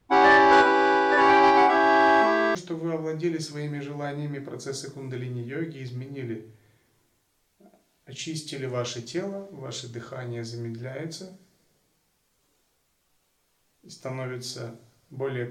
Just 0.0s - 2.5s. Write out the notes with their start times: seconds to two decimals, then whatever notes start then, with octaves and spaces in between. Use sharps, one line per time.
0.10 C#4 E4 G4 F#5
0.24 D5
0.51 B4
0.64 C#4 E4 G4
1.11 D5
1.16 C#4 E4 G4 C#5
1.29 G5
1.43 G5
1.57 F#5
1.69 C#4 E4 G4 E5
2.22 A3 E4 G4